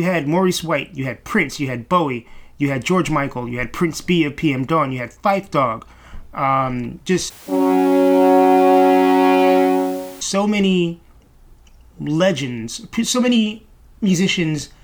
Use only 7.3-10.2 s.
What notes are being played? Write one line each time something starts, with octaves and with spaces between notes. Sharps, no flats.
F#3 C#4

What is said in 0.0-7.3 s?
had Maurice White, you had Prince, you had Bowie, you had George Michael, you had Prince Be of PM Dawn, you had Phife Dawg. Um, just